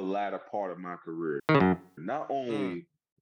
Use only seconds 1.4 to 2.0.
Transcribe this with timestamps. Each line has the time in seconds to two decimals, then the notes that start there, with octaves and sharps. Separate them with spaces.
1.49 D#3
1.55 C#3
1.60 F#2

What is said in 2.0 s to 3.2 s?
Not only mm.